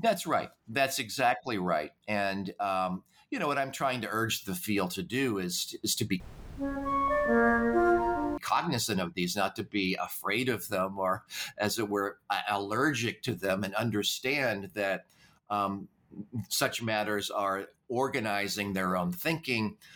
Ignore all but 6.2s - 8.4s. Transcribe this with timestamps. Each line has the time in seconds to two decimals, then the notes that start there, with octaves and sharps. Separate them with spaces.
6.58 C#4
6.84 C#6
7.09 D5
7.27 A#3
7.73 F4
7.99 A#5
8.15 D4